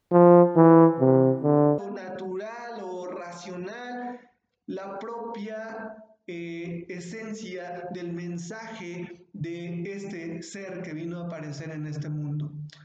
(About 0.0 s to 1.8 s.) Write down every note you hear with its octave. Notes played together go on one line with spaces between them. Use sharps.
F3
E3
C3
D3